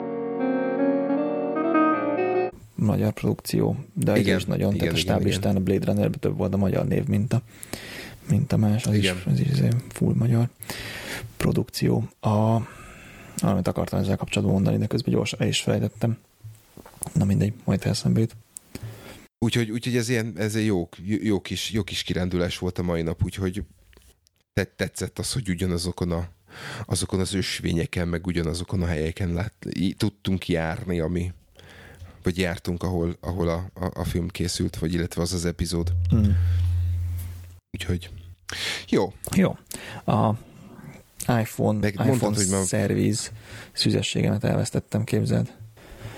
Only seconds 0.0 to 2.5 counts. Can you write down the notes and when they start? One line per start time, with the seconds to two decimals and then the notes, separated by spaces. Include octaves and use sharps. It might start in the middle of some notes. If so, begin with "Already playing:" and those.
Already playing: F#2 D3 F#3 A#3
0.39 C4
0.78 C#4
1.09 C#4
1.15 D4
1.55 D#4
1.63 E4
1.73 D#4
1.92 A#2 F3 G#3 D4
2.18 F#4
2.34 F#4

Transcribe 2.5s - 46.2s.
magyar produkció, de igen, is nagyon, igen, tehát a stáblistán a Blade runner több volt a magyar név, mint a, mint a más, az igen. is, az is izé full magyar produkció. A, amit akartam ezzel kapcsolatban mondani, de közben gyorsan el is felejtettem. Na mindegy, majd eszembe jut. Úgyhogy, úgyhogy ez, ilyen, ez egy jó, jó, kis, jó kis kirendülés volt a mai nap, úgyhogy tetszett az, hogy ugyanazokon a, azokon az ösvényeken, meg ugyanazokon a helyeken lát, tudtunk járni, ami, vagy jártunk, ahol, ahol a, a, a film készült, vagy illetve az az epizód. Mm. Úgyhogy jó. Jó. A iPhone, Meg iPhone mondtad, hogy ma... szerviz szüzességemet elvesztettem, képzeld.